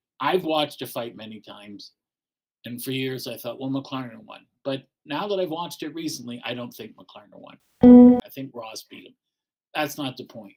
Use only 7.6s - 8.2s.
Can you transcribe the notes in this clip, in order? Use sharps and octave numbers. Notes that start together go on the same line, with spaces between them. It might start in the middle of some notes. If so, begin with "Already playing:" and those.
B3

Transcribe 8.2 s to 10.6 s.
I think Ross beat him. That's not the point.